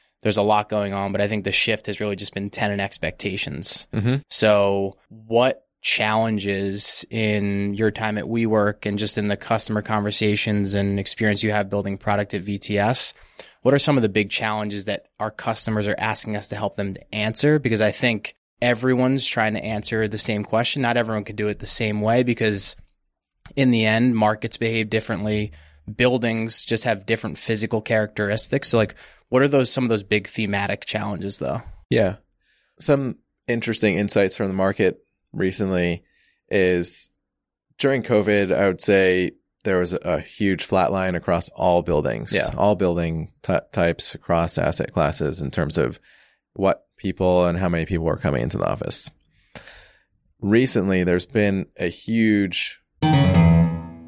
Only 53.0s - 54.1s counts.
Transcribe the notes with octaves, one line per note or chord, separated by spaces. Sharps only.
D#3
C#3
F#2
E2